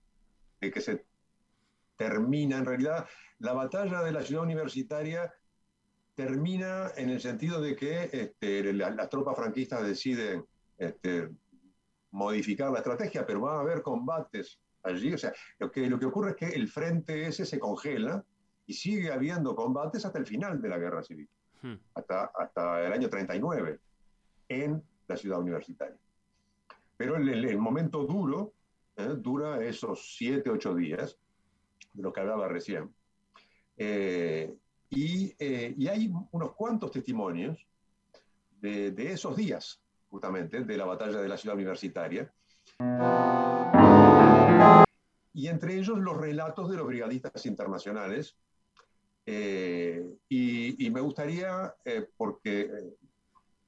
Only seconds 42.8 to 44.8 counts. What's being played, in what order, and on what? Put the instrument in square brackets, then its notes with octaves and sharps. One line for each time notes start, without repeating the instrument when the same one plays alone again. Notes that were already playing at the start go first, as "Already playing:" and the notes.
Already playing: [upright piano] B2
[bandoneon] C3 F3 B3
[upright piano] F2
[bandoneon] D2 D3 F3 B3 [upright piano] G#2
[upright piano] A2
F3
[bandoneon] E2 B2 A3 C4 G#4 [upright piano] G#3